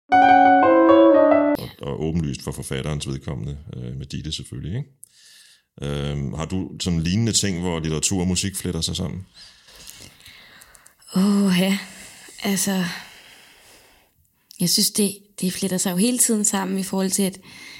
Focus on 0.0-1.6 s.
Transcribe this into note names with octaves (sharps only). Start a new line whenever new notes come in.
C#4 F#5
G5
F#5
F#5
E4 C5
C#5
D4 D#5
E5